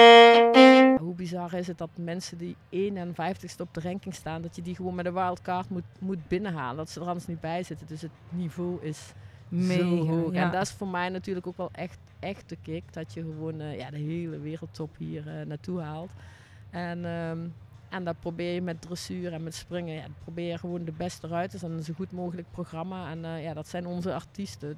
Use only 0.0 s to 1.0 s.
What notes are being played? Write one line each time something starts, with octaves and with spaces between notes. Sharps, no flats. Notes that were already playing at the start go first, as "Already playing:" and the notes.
Already playing: A#3
C4